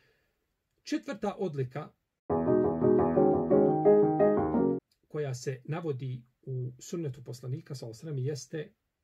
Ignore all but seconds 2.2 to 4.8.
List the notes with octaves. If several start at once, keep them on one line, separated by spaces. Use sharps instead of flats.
E2
B2 G#3 D#4
E2
B2 G#3 D#4
E2
D#3 G#3 C#4 F#4
E2
D#3 G#3 C#4 F#4
D#3
G#3 D#4 G#4 D#5
D#3
G#3 D#4 G#4 D#5
D#2
C#3 F#3 A#3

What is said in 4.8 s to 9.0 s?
koja se navodi u sunnetu poslanika sa osrami jeste